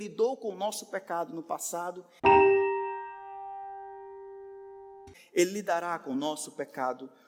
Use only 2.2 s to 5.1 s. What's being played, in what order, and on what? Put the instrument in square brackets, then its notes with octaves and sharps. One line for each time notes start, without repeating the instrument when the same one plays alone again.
[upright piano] G4 A#5 E7